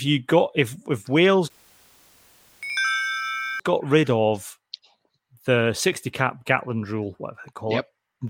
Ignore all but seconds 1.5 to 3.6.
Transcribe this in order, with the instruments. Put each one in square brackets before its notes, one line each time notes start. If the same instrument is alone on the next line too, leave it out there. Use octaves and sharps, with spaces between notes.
[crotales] C#7
D7
G6
E6